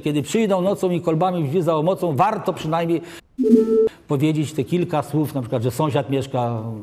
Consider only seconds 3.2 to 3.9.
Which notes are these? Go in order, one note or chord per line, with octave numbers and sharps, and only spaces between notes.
C4
A4
A#3
A4